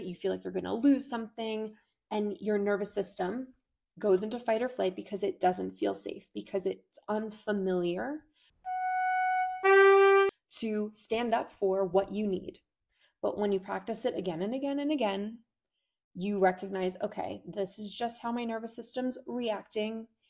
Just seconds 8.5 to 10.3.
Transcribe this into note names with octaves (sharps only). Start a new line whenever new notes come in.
F#5
G4